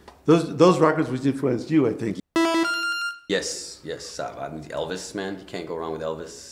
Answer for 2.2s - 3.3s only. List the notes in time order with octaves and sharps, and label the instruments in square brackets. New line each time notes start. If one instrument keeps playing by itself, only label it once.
[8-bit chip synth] E4
F6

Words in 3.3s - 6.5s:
Yes, yes. Uh, I mean, Elvis, man, you can't go wrong with Elvis.